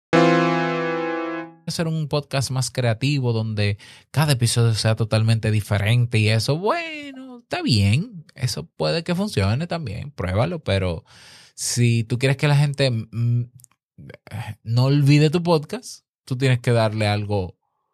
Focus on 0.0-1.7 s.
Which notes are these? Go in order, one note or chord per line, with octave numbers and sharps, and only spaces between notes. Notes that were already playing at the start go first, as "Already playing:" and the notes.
E3 C4 F4